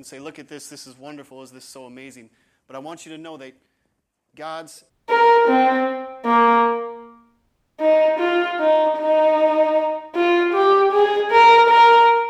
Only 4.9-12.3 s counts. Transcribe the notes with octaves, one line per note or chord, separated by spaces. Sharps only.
A#4
C4
A#3
D#4
F4
D#4
D#4
F4
G4
G#4
A#4
A#4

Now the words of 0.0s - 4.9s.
say, Look at this, this is wonderful, is this so amazing? But I want you to know that God's